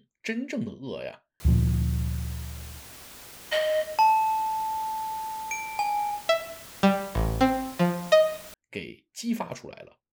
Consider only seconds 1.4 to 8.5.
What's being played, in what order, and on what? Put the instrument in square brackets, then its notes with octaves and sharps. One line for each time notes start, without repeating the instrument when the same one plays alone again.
[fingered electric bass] D2 A#2 F3
[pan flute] D#5
[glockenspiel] A5
D7
G#5
[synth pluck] E5
G3
A1
C4
F3
D#5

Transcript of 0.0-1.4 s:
真正的恶呀，